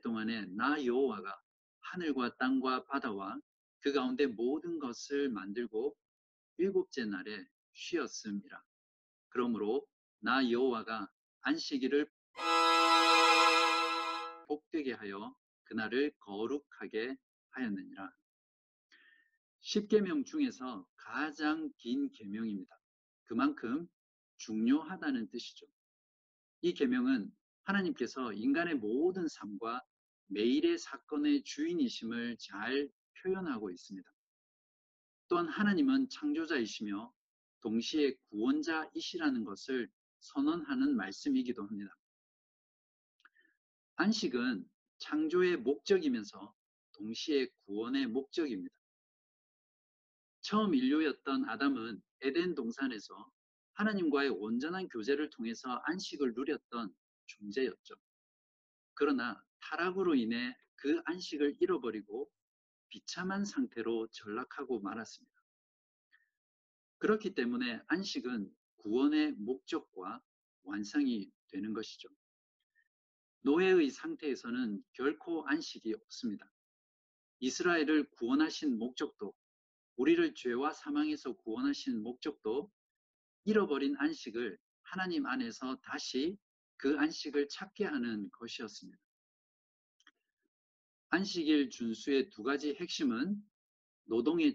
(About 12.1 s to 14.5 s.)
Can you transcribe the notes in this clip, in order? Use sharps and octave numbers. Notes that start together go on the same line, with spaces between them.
E4 B4 G#5 C6 D#6 E6